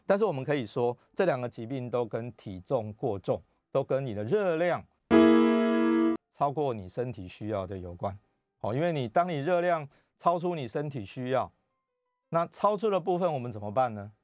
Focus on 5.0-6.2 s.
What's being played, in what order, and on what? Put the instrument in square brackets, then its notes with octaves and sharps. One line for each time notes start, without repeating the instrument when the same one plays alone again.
[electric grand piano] A#3 E4 G#4